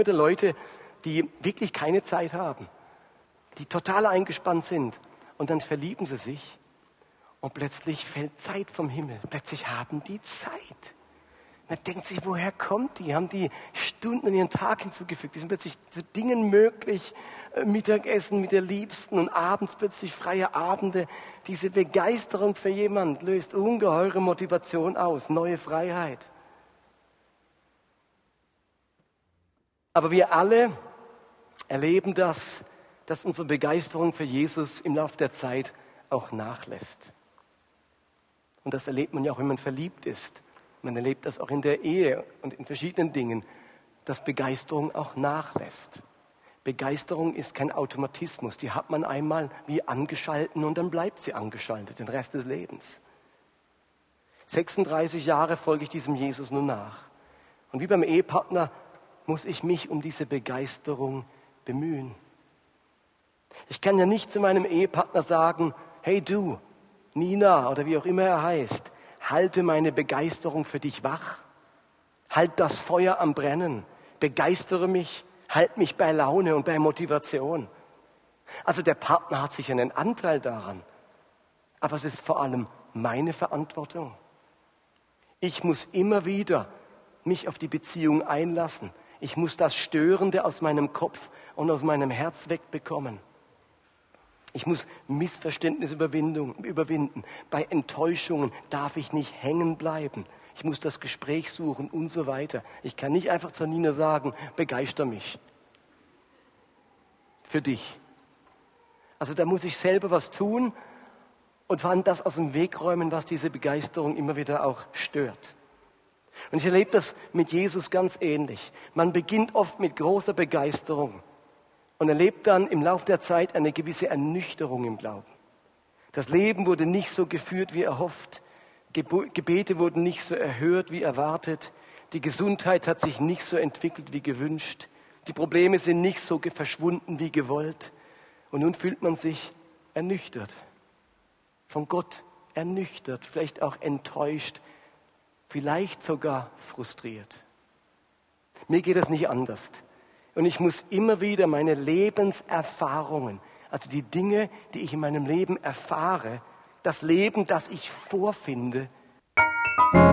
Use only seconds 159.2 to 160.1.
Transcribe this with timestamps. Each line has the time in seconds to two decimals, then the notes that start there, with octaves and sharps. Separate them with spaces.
159.37 A#5 F6 C#7
159.65 E7
159.78 B5 D#6
159.94 F1 F2 G#3 C#4 C7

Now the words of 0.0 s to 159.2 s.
der Leute, die wirklich keine Zeit haben, die total eingespannt sind. Und dann verlieben sie sich und plötzlich fällt Zeit vom Himmel. Plötzlich haben die Zeit. Man denkt sich, woher kommt die? Haben die Stunden in ihren Tag hinzugefügt? Die sind plötzlich zu Dingen möglich. Äh, Mittagessen mit der Liebsten und abends plötzlich freie Abende. Diese Begeisterung für jemand löst ungeheure Motivation aus, neue Freiheit. Aber wir alle erleben das, dass unsere Begeisterung für Jesus im Laufe der Zeit auch nachlässt. Und das erlebt man ja auch, wenn man verliebt ist. Man erlebt das auch in der Ehe und in verschiedenen Dingen, dass Begeisterung auch nachlässt. Begeisterung ist kein Automatismus, die hat man einmal wie angeschalten und dann bleibt sie angeschaltet den Rest des Lebens. 36 Jahre folge ich diesem Jesus nun nach. Und wie beim Ehepartner muss ich mich um diese Begeisterung bemühen. Ich kann ja nicht zu meinem Ehepartner sagen, hey du, Nina oder wie auch immer er heißt, halte meine Begeisterung für dich wach, halt das Feuer am Brennen, begeistere mich, halt mich bei Laune und bei Motivation. Also der Partner hat sicher einen Anteil daran, aber es ist vor allem meine Verantwortung. Ich muss immer wieder mich auf die Beziehung einlassen. Ich muss das Störende aus meinem Kopf und aus meinem Herz wegbekommen. Ich muss Missverständnisse überwinden. Bei Enttäuschungen darf ich nicht hängen bleiben. Ich muss das Gespräch suchen und so weiter. Ich kann nicht einfach zu Nina sagen, begeister mich. Für dich. Also da muss ich selber was tun und vor allem das aus dem Weg räumen, was diese Begeisterung immer wieder auch stört. Und ich erlebe das mit Jesus ganz ähnlich. Man beginnt oft mit großer Begeisterung und erlebt dann im Laufe der Zeit eine gewisse Ernüchterung im Glauben. Das Leben wurde nicht so geführt wie erhofft. Gebete wurden nicht so erhört wie erwartet. Die Gesundheit hat sich nicht so entwickelt wie gewünscht. Die Probleme sind nicht so verschwunden wie gewollt. Und nun fühlt man sich ernüchtert. Von Gott ernüchtert, vielleicht auch enttäuscht, vielleicht sogar frustriert. Mir geht es nicht anders. Und ich muss immer wieder meine Lebenserfahrungen, also die Dinge, die ich in meinem Leben erfahre, das Leben, das ich vorfinde,